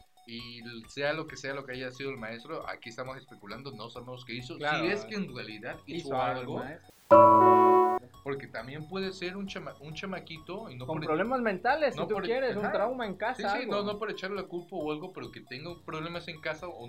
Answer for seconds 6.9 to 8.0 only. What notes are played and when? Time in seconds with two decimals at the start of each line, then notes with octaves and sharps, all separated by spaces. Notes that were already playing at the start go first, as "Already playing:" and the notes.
7.11 A2 D5 B5 C#6 E6
7.41 F#4